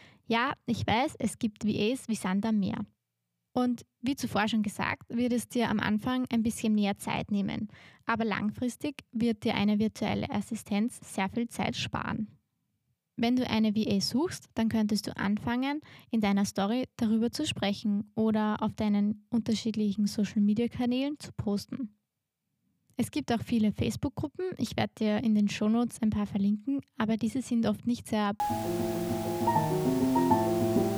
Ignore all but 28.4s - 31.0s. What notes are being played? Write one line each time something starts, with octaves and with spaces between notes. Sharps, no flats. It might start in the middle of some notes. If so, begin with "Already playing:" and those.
Already playing: G#5
A2
F3
A2
F3
A2
F3
A2
A#5
D#3 A5
F#3
C3
C3
F3 A#5
A2 A5
F3
A2
G3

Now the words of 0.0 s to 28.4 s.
Ja, ich weiß, es gibt VAs wie Sand am Meer. Und wie zuvor schon gesagt, wird es dir am Anfang ein bisschen mehr Zeit nehmen, aber langfristig wird dir eine virtuelle Assistenz sehr viel Zeit sparen. Wenn du eine VA suchst, dann könntest du anfangen, in deiner Story darüber zu sprechen oder auf deinen unterschiedlichen Social-Media-Kanälen zu posten. Es gibt auch viele Facebook-Gruppen. Ich werde dir in den Shownotes ein paar verlinken, aber diese sind oft nicht sehr